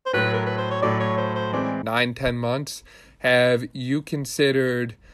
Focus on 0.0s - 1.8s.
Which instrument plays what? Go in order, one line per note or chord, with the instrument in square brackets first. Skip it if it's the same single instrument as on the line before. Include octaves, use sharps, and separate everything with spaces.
[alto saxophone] C5
[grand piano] A2 F#3 A3 [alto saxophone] B4
[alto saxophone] A#4
B4
C5
C#5
[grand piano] A2 F#3 A3 [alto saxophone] D5
[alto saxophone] C#5
C5
C5
[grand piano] E3 G#3 C4 [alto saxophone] D5